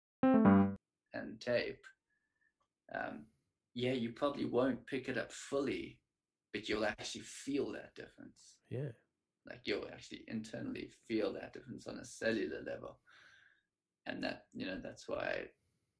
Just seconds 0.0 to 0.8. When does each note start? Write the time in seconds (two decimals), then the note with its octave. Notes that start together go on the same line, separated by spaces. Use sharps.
0.23 C4
0.34 A3
0.45 G2 G3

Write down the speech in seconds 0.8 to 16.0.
and tape. Um, yeah, you probably won't pick it up fully, but you'll actually feel that difference. Yeah. Like you'll actually internally feel that difference on a cellular level, and that you know that's why